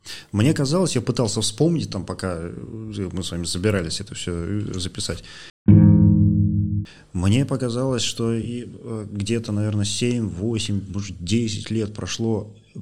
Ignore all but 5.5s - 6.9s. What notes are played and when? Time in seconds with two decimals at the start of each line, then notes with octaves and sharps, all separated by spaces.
5.68 G1 E2 G#2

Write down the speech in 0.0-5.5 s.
Мне казалось, я пытался вспомнить, там, пока э, мы с вами собирались это все записать.